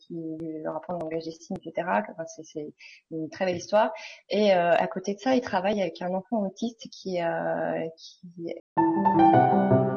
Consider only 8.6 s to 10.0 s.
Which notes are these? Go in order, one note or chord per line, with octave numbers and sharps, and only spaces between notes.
E3 A5
G3
A5
E3 G5
C3 F#5
G3
C3